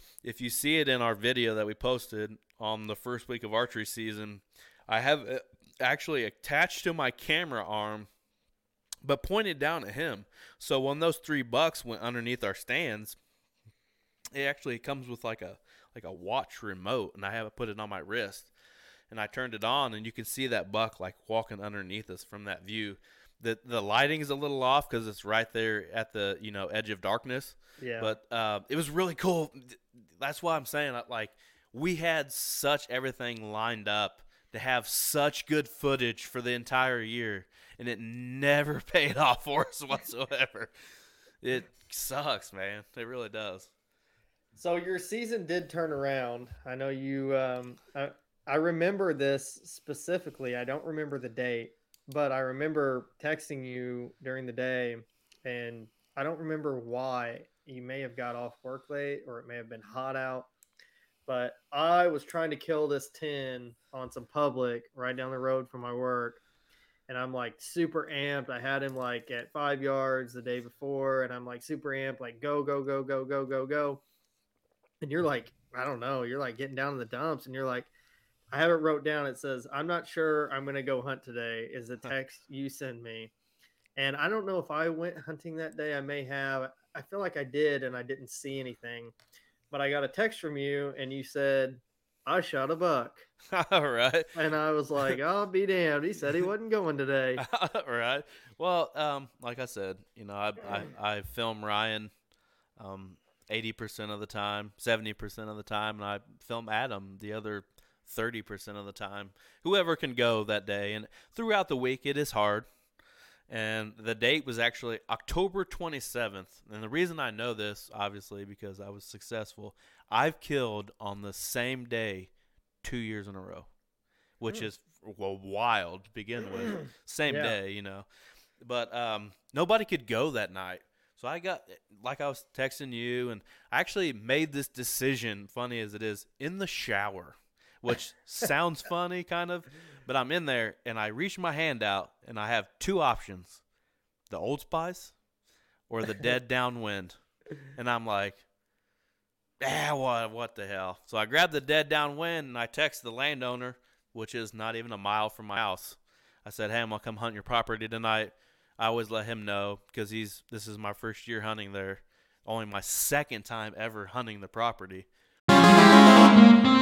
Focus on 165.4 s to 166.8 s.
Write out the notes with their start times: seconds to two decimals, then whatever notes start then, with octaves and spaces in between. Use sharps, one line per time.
165.49 G3 C#4 F4
165.59 F3 F4 G#4
165.69 G3
165.78 G#3 E4 G4
165.92 C#4 F4
166.06 C4 E4
166.16 A#3 C#4
166.36 A#3
166.65 C4